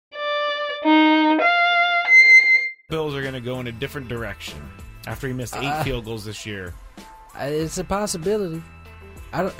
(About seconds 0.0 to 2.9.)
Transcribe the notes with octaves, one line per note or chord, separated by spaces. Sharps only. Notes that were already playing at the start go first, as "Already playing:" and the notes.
D5
D#4
F5
C7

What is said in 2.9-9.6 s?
Bills are going to go in a different direction after he missed eight Uh, field goals this year? Uh, It's a possibility. I don't.